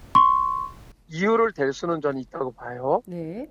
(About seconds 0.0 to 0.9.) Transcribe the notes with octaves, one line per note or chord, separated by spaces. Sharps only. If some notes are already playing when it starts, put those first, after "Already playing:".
C6 C#6